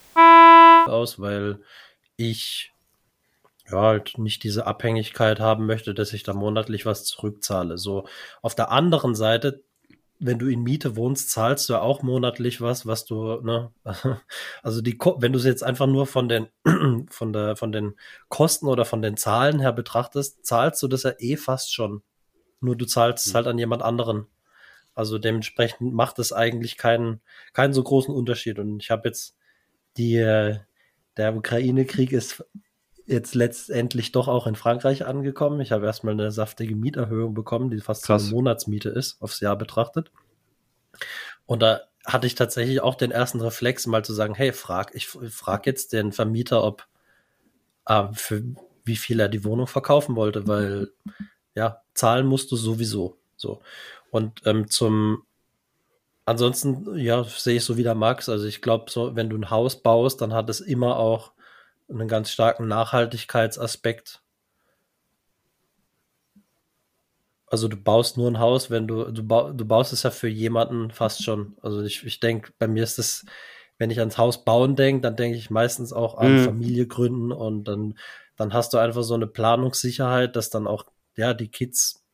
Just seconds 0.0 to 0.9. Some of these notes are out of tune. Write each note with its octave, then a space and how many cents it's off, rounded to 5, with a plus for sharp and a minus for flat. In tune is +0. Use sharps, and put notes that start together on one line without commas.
E4 +15